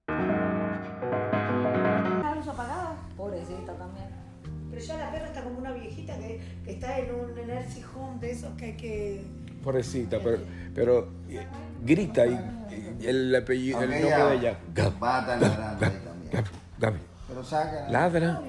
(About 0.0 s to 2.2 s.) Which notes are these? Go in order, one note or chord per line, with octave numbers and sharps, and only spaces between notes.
D#2 D#3
F#2 F#3
G#2 G#3
B2 B3
G#2 G#3
G#2 G#3
B2 B3
G#2 G#3
F#2 F#3
G#2 G#3
G#3
F#3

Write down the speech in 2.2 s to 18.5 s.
la luz apagada. Pobrecita también. Pero ya la perra está como una viejita que, que está en un nursing home de esos que hay que... Pobrecita, pero, pero eh, grita y, y el apellido, el nombre de ella. Va a también. Pero saca. Ladra,